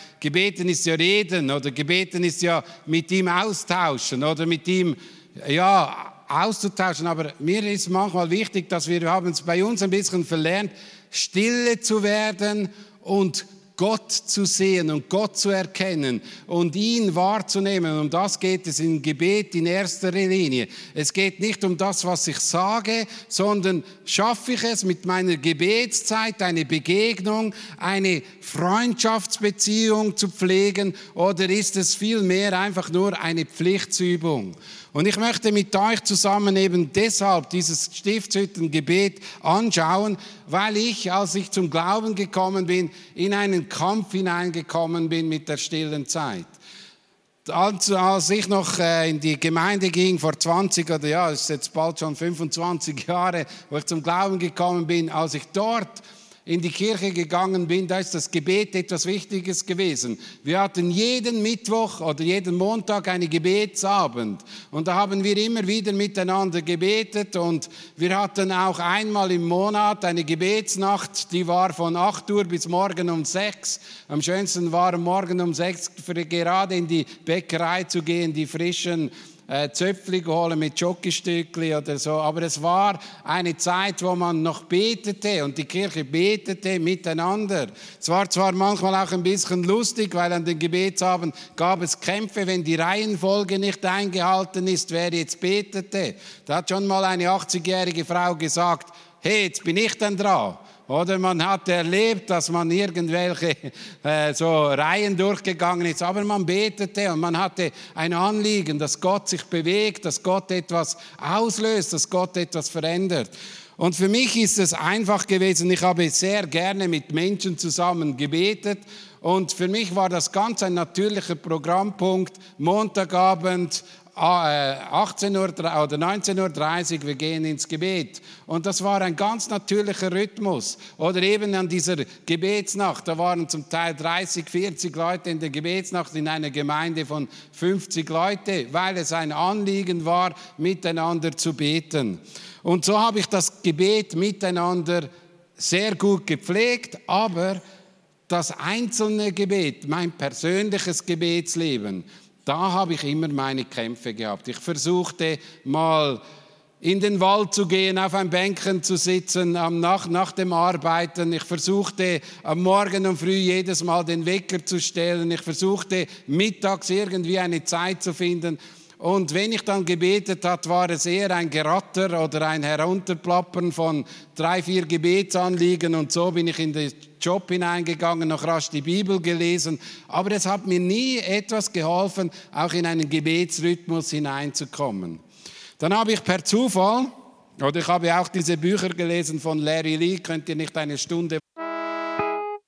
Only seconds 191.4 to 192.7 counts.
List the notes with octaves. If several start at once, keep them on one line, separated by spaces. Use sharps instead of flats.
G#3 E4
G#4